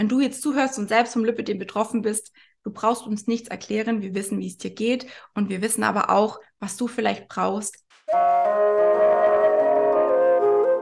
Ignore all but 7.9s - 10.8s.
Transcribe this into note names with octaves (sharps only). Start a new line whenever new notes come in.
D#5
F#3 F5
G#3 D#5
F3
F#3 A#3
G#3
F#3
D#3
C#3
D#3
F3
C5
G#4
C5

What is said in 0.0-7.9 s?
Wenn du jetzt zuhörst und selbst vom Lipidem betroffen bist, du brauchst uns nichts erklären. Wir wissen, wie es dir geht und wir wissen aber auch, was du vielleicht brauchst,